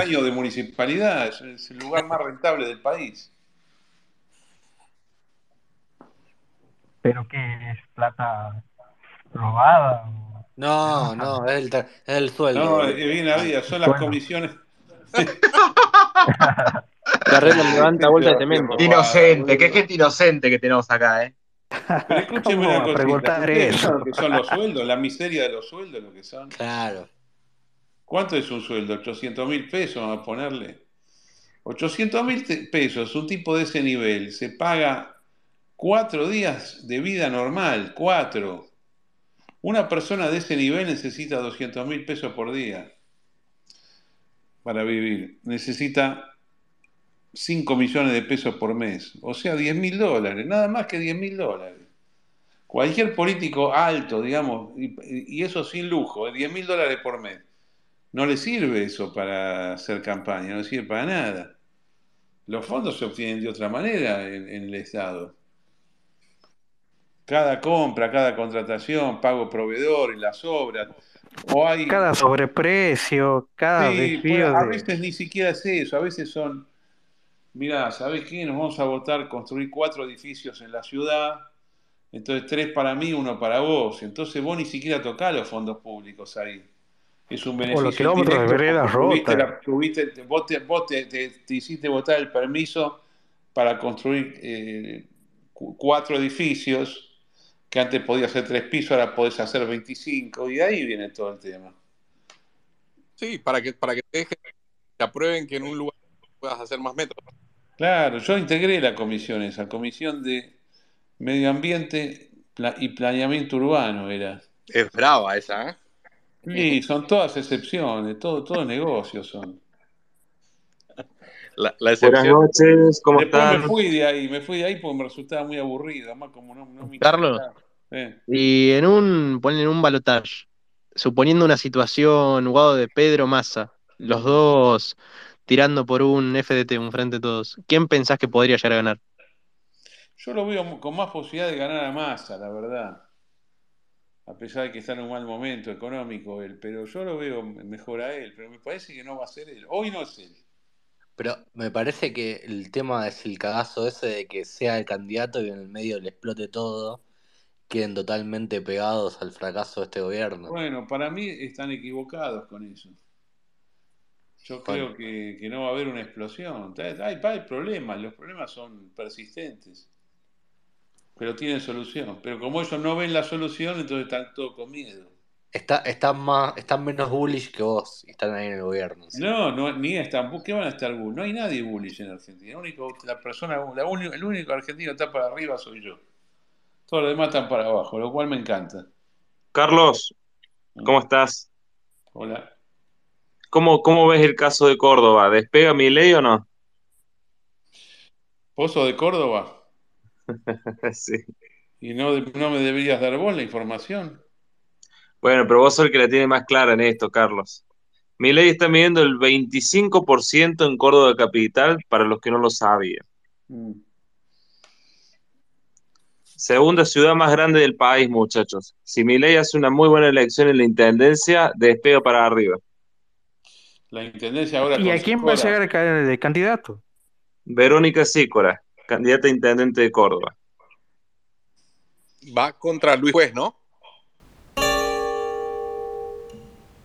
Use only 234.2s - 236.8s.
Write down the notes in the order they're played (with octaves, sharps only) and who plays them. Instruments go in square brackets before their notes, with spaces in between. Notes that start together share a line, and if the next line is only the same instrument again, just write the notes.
[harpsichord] C#4 D5 [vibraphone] G#4 A#4 G5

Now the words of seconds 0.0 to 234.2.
años de municipalidad, es, es el lugar más rentable del país. Pero que es plata robada. No, no, es el, es el sueldo. No, eh, bien había, son las comisiones. La red levanta bolsa de Qué cemento. Inocente, qué gente inocente que tenemos acá, ¿eh? Pero escúcheme ¿Cómo una cosita, preguntar ¿ustedes eso? lo que son los sueldos? La miseria de los sueldos, lo que son. Claro. ¿Cuánto es un sueldo? 800 mil pesos, vamos a ponerle. 800 mil pesos, un tipo de ese nivel, se paga cuatro días de vida normal, cuatro. Una persona de ese nivel necesita 200 mil pesos por día para vivir. Necesita 5 millones de pesos por mes, o sea, 10 mil dólares, nada más que 10 mil dólares. Cualquier político alto, digamos, y, y eso sin lujo, 10 mil dólares por mes, no le sirve eso para hacer campaña, no le sirve para nada. Los fondos se obtienen de otra manera en, en el Estado. Cada compra, cada contratación, pago proveedor y las obras. O hay, Cada sobreprecio, cada Sí, desvío pues, a de... veces ni siquiera es eso, a veces son, mirá, ¿sabés qué? Nos vamos a votar construir cuatro edificios en la ciudad, entonces tres para mí, uno para vos, entonces vos ni siquiera tocás los fondos públicos ahí. Es un O beneficio los kilómetros de tuviste rotas. la- tuviste- vos te, vos te- te- te hiciste votar el permiso para construir eh, cu- cuatro edificios, que antes podías hacer tres pisos, ahora podés hacer 25, y de ahí viene todo el tema. Sí, para que, para que te dejen, te aprueben que en un lugar puedas hacer más metros. Claro, yo integré la comisión esa, comisión de medio ambiente y planeamiento urbano era. Es brava esa, ¿eh? Sí, son todas excepciones, todo, todo negocios son. La, la Buenas noches, ¿cómo Después están? me fui de ahí, me fui de ahí porque me resultaba muy aburrido, además como no, no me Carlos. Eh, y en un, ponen en un balotaje, suponiendo una situación, Guado de Pedro Massa, los dos tirando por un FDT, un frente de todos, ¿quién pensás que podría llegar a ganar? Yo lo veo con más posibilidad de ganar a Massa, la verdad. A pesar de que está en un mal momento económico él, pero yo lo veo mejor a él, pero me parece que no va a ser él. Hoy no es él. Pero me parece que el tema es el cagazo ese de que sea el candidato y en el medio le explote todo, queden totalmente pegados al fracaso de este gobierno. Bueno, para mí están equivocados con eso. Yo Bueno. creo que, que no va a haber una explosión. Hay, hay- hay problemas, los problemas son persistentes, pero tienen solución. Pero como ellos no ven la solución, entonces están todos con miedo. Está, están más, están menos bullish que vos y están ahí en el gobierno. ¿sí? No, no, ni están. ¿Qué van a estar bullish? No hay nadie bullish en Argentina. El único, la persona, la el único argentino que está para arriba soy yo. Todos los demás están para abajo, lo cual me encanta. Carlos, ¿cómo estás? Hola. ¿Cómo, cómo ves el caso de Córdoba? ¿Despega mi ley o no? ¿Vos sos de Córdoba? Sí. ¿Y no, no me deberías dar vos la información? Bueno, pero vos sos el que la tiene más clara en esto, Carlos. Mi ley está midiendo el 25% en Córdoba capital, para los que no lo sabían. Mm. Segunda ciudad más grande del país, muchachos. Si Milei hace una muy buena elección en la intendencia, despega para arriba. La intendencia ahora ¿Y a quién va a Sicora. llegar de candidato? Verónica Sícora, candidata a intendente de Córdoba. Va contra Luis Juez, ¿no?